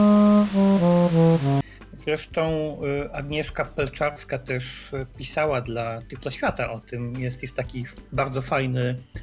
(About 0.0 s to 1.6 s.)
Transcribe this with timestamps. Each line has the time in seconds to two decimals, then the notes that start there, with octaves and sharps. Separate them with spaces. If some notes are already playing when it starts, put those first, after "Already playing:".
Already playing: G#3
0.49 G3
0.79 F3
1.08 E3
1.38 C#3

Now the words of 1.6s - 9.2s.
Zresztą y, Agnieszka Pelczarska też y, pisała dla Tyfloświata o tym. Jest, jest taki bardzo fajny